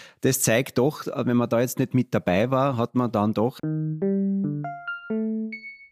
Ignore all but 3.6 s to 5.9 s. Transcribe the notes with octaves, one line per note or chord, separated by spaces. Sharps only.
D#3
G3
D3
F5
F6
A3
C#7